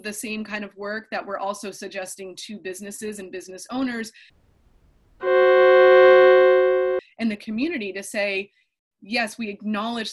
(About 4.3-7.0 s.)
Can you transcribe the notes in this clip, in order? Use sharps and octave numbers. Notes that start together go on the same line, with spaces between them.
F#4 C5